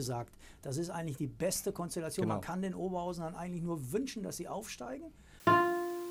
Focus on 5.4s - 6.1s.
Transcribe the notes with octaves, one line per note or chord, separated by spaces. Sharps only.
F4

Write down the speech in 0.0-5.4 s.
sagt. Das ist eigentlich die beste Konstellation. Genau. Man kann den Oberhausen dann eigentlich nur wünschen, dass sie aufsteigen